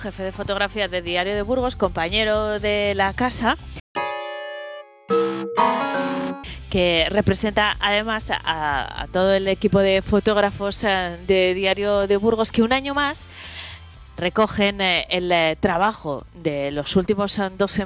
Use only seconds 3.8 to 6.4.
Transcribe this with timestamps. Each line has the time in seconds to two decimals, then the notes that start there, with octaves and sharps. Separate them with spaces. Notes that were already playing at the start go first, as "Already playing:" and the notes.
3.96 F4 G#4 C#5 D5
5.10 G3 E4 A#4
5.57 G#3 A3 B3 A4 D#5 A#5 B5 C#6
5.80 C#4
5.94 F#3 C4 C#5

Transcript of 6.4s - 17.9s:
que representa además a, todo el equipo de fotógrafos eh, de Diario de Burgos, que un año más recogen eh, el eh, trabajo de los últimos 12